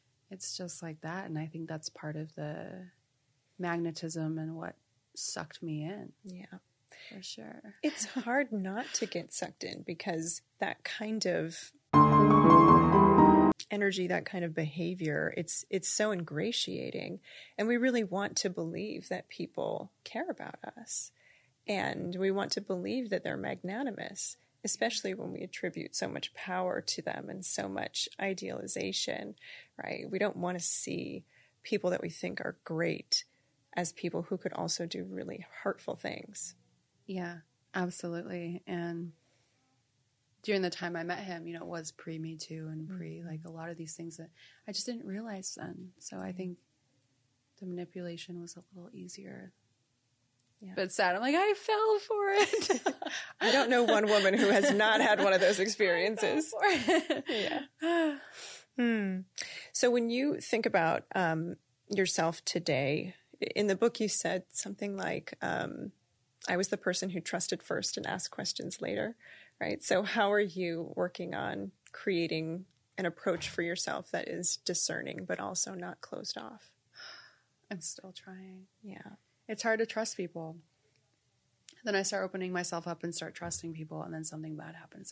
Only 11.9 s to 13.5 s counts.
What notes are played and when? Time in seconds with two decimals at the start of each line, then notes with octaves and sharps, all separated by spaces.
11.93 D2 C6
12.12 C6
12.19 G#3
12.30 C#6
12.44 E3
12.50 C6
12.68 E2 C6
12.92 G3 B5
13.18 D#3 A#5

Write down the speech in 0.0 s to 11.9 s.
it's just like that and I think that's part of the magnetism and what sucked me in. Yeah. For sure. It's hard not to get sucked in because that kind of